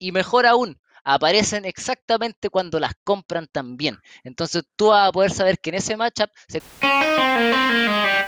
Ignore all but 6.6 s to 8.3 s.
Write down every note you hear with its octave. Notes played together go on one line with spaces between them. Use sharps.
C#4
D#4
C4
A#3
C4
A#3
G#3
G3